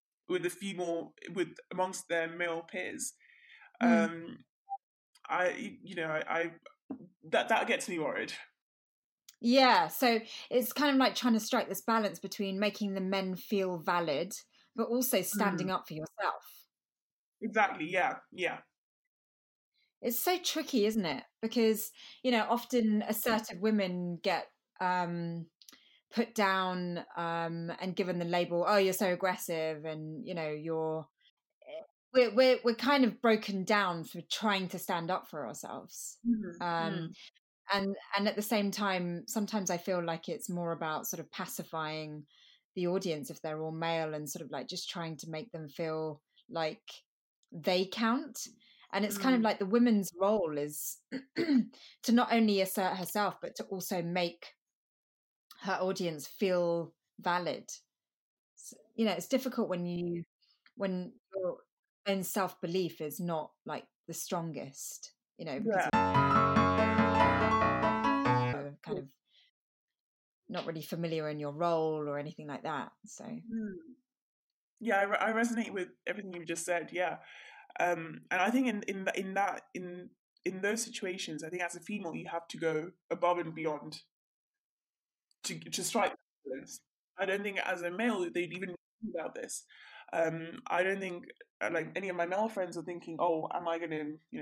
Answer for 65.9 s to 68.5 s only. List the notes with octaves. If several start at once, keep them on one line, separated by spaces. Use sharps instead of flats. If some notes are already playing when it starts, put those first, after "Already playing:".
F#2 A5
C#3 B5
E6
F#2 C#6
F#2 C#6
A3
F#2
A5
B1 B5
A3
C#6
B1
A3 B5
C#4 B5
B2 A5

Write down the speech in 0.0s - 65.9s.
with a female with amongst their male peers, mm. um, I you know I, I that that gets me worried. Yeah, so it's kind of like trying to strike this balance between making the men feel valid, but also standing mm. up for yourself. Exactly. Yeah. Yeah. It's so tricky, isn't it? Because you know, often assertive women get um, put down um, and given the label, "Oh, you're so aggressive," and you know, you're we're, we're we're kind of broken down for trying to stand up for ourselves mm-hmm. um, mm. and and at the same time sometimes i feel like it's more about sort of pacifying the audience if they're all male and sort of like just trying to make them feel like they count and it's mm. kind of mm. like the women's role is to not only assert herself but to also make her audience feel valid so, you know it's difficult when you when you're and self belief is not like the strongest, you know, because yeah.